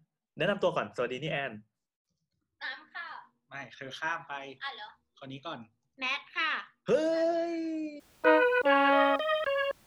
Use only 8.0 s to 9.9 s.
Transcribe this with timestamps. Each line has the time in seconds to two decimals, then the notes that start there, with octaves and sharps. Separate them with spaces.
8.24 D#4 B4
8.65 C#4 C#5
8.92 D#5
9.19 D#5
9.46 C#5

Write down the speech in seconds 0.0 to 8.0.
แนะนำตัวก่อนสวัสดีนี่แอนน้ำค่ะไม่คือข้ามไปอะเหรอคนนี้ก่อนแนทค่ะเฮ้ย